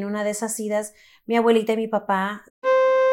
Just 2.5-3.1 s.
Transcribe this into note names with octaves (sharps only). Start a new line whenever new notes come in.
C5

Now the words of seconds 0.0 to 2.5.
una de esas idas mi abuelita y mi papá